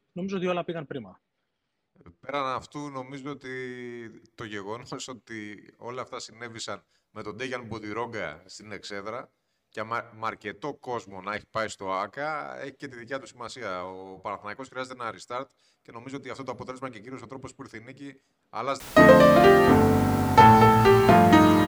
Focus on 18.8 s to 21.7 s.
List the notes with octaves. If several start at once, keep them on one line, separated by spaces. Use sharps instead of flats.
F2 D3 F3 A3 D#5
C5
D5
F4
G4
G1 F2 D3 A3
A#1 A2 A3 A4
A4
G4
G2 F3 A3 F4
D#4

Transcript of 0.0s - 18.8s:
νομίζω ότι όλα πήγαν πρίμα. Πέραν αυτού, νομίζω ότι το γεγονός ότι όλα αυτά συνέβησαν με τον Ντέγιαν Μποντιρόγκα στην εξέδρα και με αρκετό κόσμο να έχει πάει στο ΆΚΑ, έχει και τη δικιά του σημασία. Ο Παναθηναϊκός χρειάζεται ένα restart και νομίζω ότι αυτό το αποτέλεσμα και κυρίως ο τρόπος που ήρθε η νίκη αλλάζει